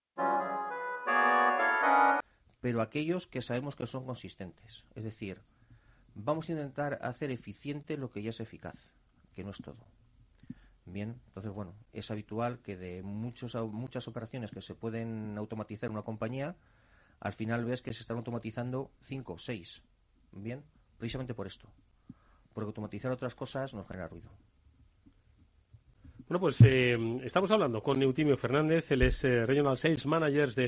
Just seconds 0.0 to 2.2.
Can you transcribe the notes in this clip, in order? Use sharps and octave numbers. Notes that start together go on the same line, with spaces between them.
E3 F#3 G3 C#4 F4
G#4
B4
A#3 B3 F#4 G#4 C#5 D5
E4 A4 C#5 F5
C#4 D4 A#4 B4 D#5 F#5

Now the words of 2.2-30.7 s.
pero aquellos que sabemos que son consistentes. Es decir, vamos a intentar hacer eficiente lo que ya es eficaz, que no es todo. Bien, entonces, bueno, es habitual que de muchos, muchas operaciones que se pueden automatizar en una compañía, al final ves que se están automatizando cinco o seis. Bien, precisamente por esto. Porque automatizar otras cosas nos genera ruido. Bueno, pues eh, estamos hablando con Neutimio Fernández, él es eh, Regional Sales Manager de